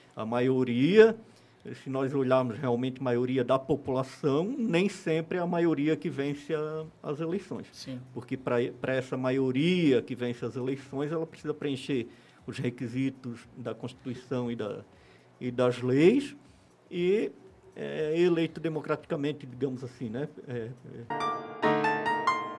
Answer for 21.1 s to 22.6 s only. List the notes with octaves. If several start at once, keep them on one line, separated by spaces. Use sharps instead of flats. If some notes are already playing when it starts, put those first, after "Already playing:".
Already playing: D3 A#3 A#5
D6
D3 A3 D#4 A#5
A5
A#5
C6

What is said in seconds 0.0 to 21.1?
A maioria, se nós olharmos realmente a maioria da população, nem sempre é a maioria que vence a, as eleições. Sim. Porque para essa maioria que vence as eleições, ela precisa preencher os requisitos da Constituição e, da, e das leis e é eleito democraticamente, digamos assim, né, é, é,